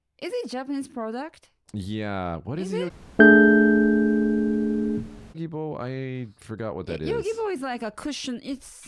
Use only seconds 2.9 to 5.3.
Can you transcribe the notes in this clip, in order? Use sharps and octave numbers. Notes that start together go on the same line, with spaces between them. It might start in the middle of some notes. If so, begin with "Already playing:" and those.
A3 D4 G#4 G6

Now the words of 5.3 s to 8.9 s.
Yogibo? I forgot what that is. Yogibo is like a cushion. It's